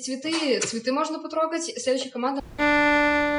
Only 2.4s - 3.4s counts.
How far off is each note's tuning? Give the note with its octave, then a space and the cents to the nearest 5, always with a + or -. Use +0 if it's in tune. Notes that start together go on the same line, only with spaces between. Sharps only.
D4 +0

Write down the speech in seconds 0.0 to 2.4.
цветы, цветы можно потрогать, следующая команда